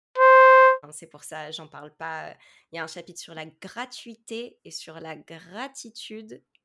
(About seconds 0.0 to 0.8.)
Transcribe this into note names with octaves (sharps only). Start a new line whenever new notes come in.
C5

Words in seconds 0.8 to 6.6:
Hein. C'est pour ça, j'en parle pas. Il y a un chapitre sur la gratuité et sur la gratitude